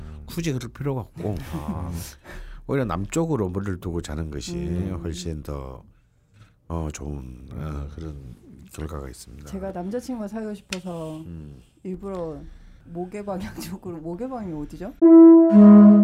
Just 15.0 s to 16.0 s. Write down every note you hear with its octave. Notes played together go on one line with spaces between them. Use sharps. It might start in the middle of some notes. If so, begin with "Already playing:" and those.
E4
G#3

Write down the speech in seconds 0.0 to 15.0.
굳이 그럴 필요가 없고 아, 오히려 남쪽으로 머리를 두고 자는 것이 음. 훨씬 더 어, 좋은 어, 그런 결과가 있습니다. 제가 남자친구가 사귀고 싶어서 음. 일부러 모계 방향 쪽으로 모계 방이 어디죠?